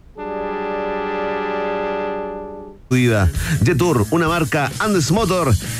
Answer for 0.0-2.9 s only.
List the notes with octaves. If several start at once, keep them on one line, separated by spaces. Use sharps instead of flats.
F#3 G3 D4 G#4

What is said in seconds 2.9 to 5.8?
vida. Yetur, una marca Andes Motor.